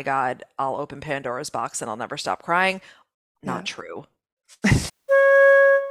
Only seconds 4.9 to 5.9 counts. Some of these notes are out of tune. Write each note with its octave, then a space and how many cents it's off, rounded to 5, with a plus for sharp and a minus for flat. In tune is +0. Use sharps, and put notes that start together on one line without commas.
C#5 -10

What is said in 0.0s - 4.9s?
God, I'll open Pandora's box and I'll never stop crying. Not yeah. true.